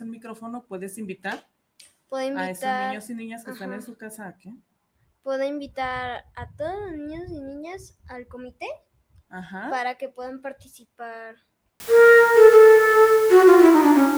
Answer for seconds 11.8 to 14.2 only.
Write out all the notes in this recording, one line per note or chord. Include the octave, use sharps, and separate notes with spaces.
A#4
A4
A4
F#4
F4
F4
E4
D#4
D4
C#4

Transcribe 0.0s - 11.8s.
el micrófono puedes invitar, invitar a esos niños y niñas que están en su casa a qué? Puedo invitar a todos los niños y niñas al comité Ajá. para que puedan participar.